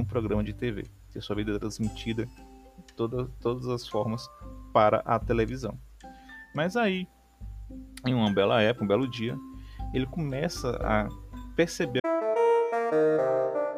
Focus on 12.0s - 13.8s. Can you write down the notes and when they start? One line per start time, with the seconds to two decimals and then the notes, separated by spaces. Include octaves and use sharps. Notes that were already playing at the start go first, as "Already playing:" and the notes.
12.04 E4
12.21 A3
12.36 A#4
12.72 A#3
12.91 D#3
13.18 C3
13.55 D4